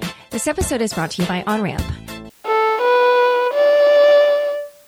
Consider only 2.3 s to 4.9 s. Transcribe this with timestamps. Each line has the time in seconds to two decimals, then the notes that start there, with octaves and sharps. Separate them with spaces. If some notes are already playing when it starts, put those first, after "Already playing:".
2.46 A4
2.82 B4
3.54 D5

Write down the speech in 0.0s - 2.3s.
This episode is brought to you by OnRamp.